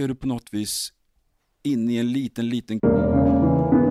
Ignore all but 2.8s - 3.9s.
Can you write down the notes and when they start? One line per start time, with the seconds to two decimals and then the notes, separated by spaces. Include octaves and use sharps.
2.83 E1 A#3
3.13 C#3
3.42 E3
3.72 B3